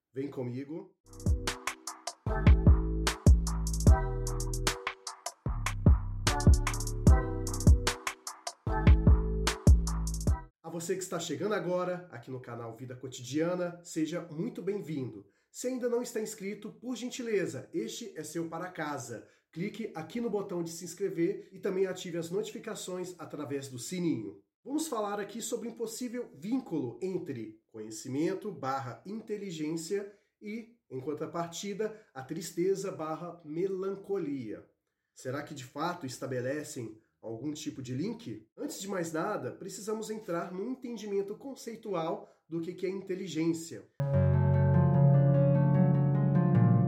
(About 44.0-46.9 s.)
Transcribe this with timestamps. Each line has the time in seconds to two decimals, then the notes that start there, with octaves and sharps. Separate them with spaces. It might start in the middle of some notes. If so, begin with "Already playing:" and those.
Already playing: C#3
44.13 F#2
44.33 A3
44.53 A3
44.74 F3
44.94 C#3
45.14 D4
45.34 C#4
45.55 A3
45.74 F#3
45.94 F#3
46.14 G#3
46.35 F3
46.55 A#2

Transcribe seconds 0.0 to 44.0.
vem comigo. A você que está chegando agora aqui no canal Vida Cotidiana, seja muito bem-vindo. Se ainda não está inscrito, por gentileza, este é seu para casa. Clique aqui no botão de se inscrever e também ative as notificações através do sininho. Vamos falar aqui sobre um possível vínculo entre conhecimento barra inteligência e, em contrapartida, a tristeza barra melancolia. Será que de fato estabelecem algum tipo de link? Antes de mais nada, precisamos entrar no entendimento conceitual do que é inteligência.